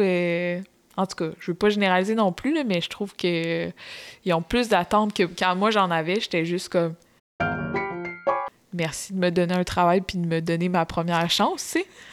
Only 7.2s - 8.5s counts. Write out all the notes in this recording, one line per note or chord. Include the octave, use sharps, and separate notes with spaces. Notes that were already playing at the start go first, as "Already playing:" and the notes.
G#1 E2 F5 F6 G6 D7
F#1 D#2
G4 B5 B6 C#7
F3
C7
C#5 G5 G#5 B5 C#6 D6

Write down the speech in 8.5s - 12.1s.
merci de me donner un travail puis de me donner ma première chance, tu sais.